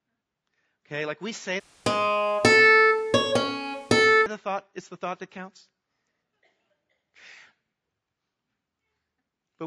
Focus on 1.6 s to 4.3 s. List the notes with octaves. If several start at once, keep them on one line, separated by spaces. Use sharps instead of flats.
G#3
A4
C#5
C#4
A4